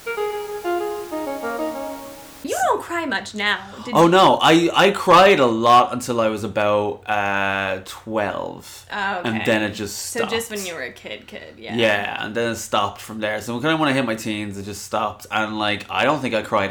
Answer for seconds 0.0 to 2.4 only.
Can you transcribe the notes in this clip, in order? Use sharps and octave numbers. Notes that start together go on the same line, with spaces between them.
A#4
G#4
G#4
G#4
F4
G#4
D#4
C#4
A#3
D#4
C#4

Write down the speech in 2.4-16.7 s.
you don't cry much now. Did Oh you? no, I, I a lot until I was about uh, 12. Oh, okay. And then it just So just when you were a kid, kid, yeah. Yeah, and then it stopped from there. So kind of when I hit my teens, it just stopped. And like, I don't think I cried